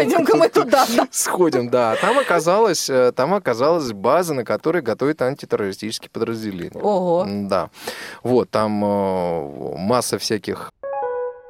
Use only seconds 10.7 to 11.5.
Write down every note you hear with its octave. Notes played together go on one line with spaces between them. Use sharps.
C#5
G#5
B4